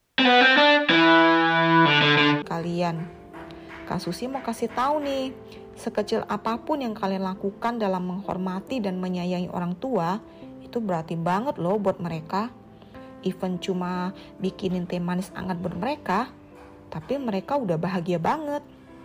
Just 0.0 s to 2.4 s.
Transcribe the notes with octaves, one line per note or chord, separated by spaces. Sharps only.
C4
B3
C4
D4
E3
D3
D3
D3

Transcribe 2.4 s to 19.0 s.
kalian. Kak Susi mau kasih tahu nih, sekecil apa pun yang kalian lakukan dalam menghormati dan menyayangi orang tua, itu berarti banget loh buat mereka. Even cuma bikinin teh manis hangat buat mereka, tapi mereka udah bahagia banget.